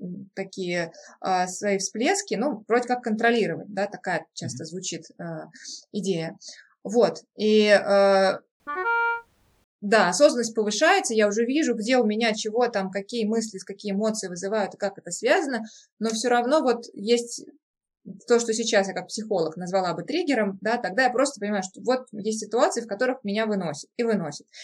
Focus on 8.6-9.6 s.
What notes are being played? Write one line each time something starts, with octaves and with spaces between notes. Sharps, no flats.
D4
F#4
A#4